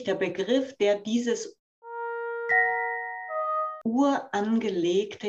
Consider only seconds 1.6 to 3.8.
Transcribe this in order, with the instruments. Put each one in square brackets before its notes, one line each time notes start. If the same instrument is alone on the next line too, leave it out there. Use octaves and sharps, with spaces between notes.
[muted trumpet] A#4
[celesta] F#5 A#6 B6
[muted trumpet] D#5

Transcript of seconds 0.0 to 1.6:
der Begriff, der dieses